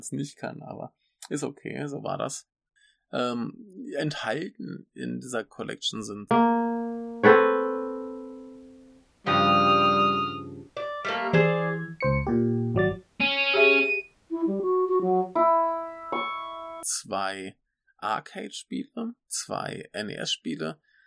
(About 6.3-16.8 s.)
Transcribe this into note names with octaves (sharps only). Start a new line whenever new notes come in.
A#3
C4 A4 B4 C#5
G2 C#3 F3 G3 D#6 F6
D5
G3 A3 A#3
E3 G#4 C5 D5 G#6
C#2 C5 C#7
A#2 G4
G#1 F#3 D5 A6
C#4
G4 G#4 E5 D#7
E4
G3
F#4
F#4
F#3
E4
C#6